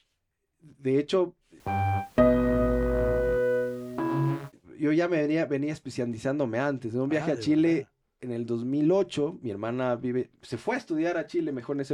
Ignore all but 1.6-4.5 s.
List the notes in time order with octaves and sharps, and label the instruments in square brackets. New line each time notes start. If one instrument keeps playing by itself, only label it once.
[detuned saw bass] G2 [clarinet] G5
[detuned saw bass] A1 [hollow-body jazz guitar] B2 [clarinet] B4 [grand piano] D#5
[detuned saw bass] C#3 [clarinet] E4